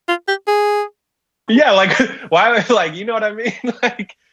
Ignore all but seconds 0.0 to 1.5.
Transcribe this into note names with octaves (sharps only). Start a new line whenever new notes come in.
F4
G4
G#4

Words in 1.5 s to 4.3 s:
yeah like why like you know what i mean like